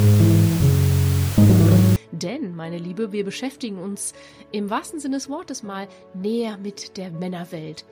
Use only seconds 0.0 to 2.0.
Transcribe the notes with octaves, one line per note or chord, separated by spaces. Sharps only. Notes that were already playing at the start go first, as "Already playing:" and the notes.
Already playing: G#2
E3
F#2 C#3
G#2 G#3
F#3
E3
F#3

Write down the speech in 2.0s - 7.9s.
denn, meine Liebe, wir beschäftigen uns im wahrsten Sinne des Wortes mal näher mit der Männerwelt.